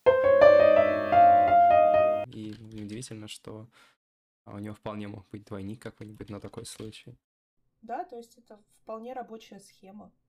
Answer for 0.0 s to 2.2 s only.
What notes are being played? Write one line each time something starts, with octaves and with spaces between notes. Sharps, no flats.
C5
C#5
D5
D#5
E5
F5
F5
D#5
D#5